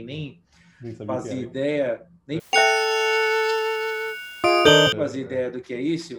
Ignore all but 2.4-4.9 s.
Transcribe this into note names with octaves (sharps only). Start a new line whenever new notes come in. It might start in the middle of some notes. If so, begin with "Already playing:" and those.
A4 E5 G5 F#6 C#7 F7
F4 G#4 D#5 D#6 D7
D#3 D4 D#4 A4 C5 G6 F#7 G7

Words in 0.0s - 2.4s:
nem, nem fazia ideia, nem